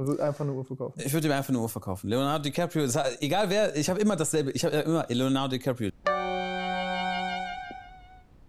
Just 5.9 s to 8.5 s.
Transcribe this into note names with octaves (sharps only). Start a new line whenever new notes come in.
F#3 D5 F#5 G5